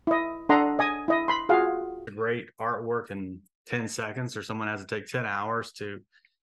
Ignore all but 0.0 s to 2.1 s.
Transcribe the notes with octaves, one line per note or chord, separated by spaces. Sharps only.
E4 D#5
D4 A4 D#5 F#5 A#5 C6
D#5 G#5 D#6
E4 D#5
B5 C6
F4 F#4 G#4 F5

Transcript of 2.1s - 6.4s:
great artwork in 10 seconds or someone has to take 10 hours to